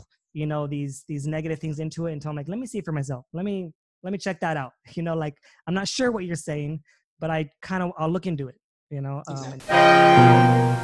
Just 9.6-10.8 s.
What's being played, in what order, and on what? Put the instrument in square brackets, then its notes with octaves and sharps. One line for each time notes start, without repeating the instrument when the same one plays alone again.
[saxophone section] C#3 F3 [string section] D#5 [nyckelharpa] G5
[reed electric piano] B2 [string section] A#3